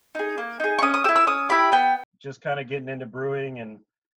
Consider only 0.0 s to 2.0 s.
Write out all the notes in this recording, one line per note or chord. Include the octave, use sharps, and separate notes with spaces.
D#4 G#4
A#3
D#4 G#4
C#6
C#4 D#6
D#6
G4 E6
E4
E6
C#4 D#6
E4 G4 B5
B3 G5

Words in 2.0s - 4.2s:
just kind of getting into brewing and